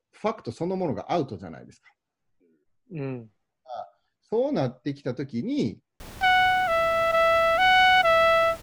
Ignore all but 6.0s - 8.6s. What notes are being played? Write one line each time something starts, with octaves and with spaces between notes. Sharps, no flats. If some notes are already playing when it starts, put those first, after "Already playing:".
F#5
E5
E5
F#5
E5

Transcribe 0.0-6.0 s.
ファクトそのものがアウトじゃないですか。うん。そうなってきたときに、